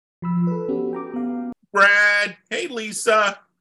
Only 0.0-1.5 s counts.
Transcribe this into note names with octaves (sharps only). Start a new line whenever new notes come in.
F3 B5 E6
A4 B4
B3 C#4 F#4 G4
G5 A#5 D6
B3 F5